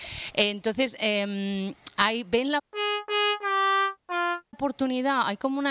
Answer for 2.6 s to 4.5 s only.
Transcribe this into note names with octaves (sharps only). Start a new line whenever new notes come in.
G#4
G#4
G4
F4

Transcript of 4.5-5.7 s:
oportunidad, hay como una